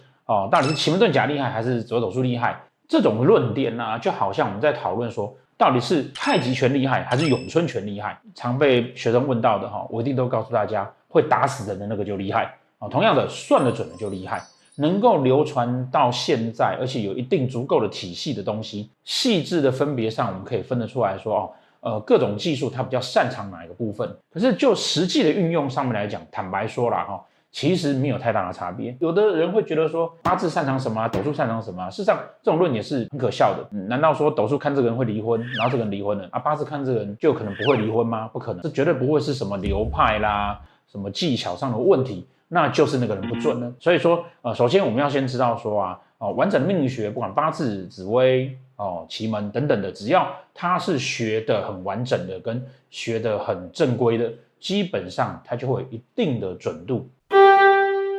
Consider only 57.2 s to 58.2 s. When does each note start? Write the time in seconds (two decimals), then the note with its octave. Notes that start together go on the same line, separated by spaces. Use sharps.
57.32 G4